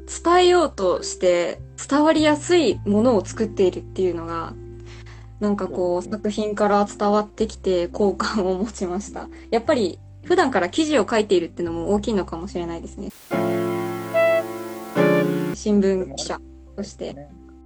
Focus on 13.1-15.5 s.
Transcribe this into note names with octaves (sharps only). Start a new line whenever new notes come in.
A2 F3 A3 C#4 F4
E5
D3 F3 G#3 C#4 D5